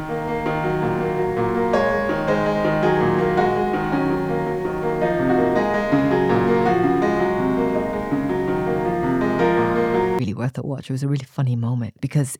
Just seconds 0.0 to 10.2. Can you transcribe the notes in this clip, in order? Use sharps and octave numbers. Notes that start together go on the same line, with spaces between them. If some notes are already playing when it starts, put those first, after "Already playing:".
Already playing: D#3
A#3
A#3
D#3
F#3
A#2
A#3
F#3
A#2
A#3
G#3 C#5
G#3
D#3
G#3 C5
G#3
D#3
F#3 G#4
A#2
A#3
G#3 F#4
G#3
D#3
F#3 C#4
D#3
A#3
F#3
D#3
A#3
F3 D#4
C3
F#4
A#3
G#3 G#4
G#3
C#3
F#3 G#4
A#2
A#3
F3 F#4
C#3
G#3
F#3
C3
A#3
G#3 D#4
G#3
C#3
F#3
D#3
A#3
F3
C3
G#3
F3 A#4
A#2
A#3
F#3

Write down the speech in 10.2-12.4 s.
really worth a watch. It was a really funny moment because